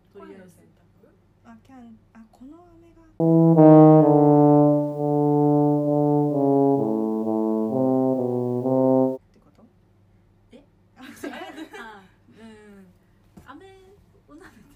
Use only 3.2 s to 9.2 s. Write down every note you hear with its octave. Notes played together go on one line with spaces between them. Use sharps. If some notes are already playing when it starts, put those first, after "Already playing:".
Already playing: E3
D#3
D3
D3
D3
C#3
A2
A2
C3
B2
C3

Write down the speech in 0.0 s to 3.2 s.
とりあえず。あキャンあこの飴がっ